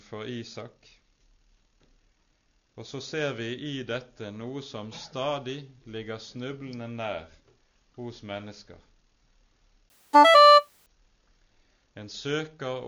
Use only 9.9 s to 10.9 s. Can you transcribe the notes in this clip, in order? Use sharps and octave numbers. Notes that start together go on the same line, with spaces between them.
D4
E5
D5